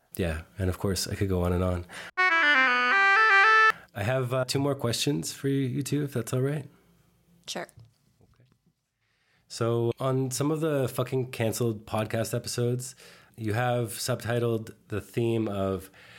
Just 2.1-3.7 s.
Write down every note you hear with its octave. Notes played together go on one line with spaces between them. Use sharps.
F#4
E4
D4
C4
B3
G4
A4
G4
A4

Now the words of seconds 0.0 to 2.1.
Yeah, and of course, I could go on and on.